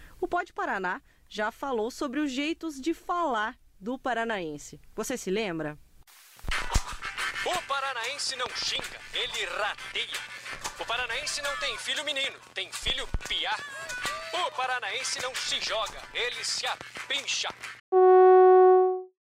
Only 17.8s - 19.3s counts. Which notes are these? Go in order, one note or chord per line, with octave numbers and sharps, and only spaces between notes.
F#4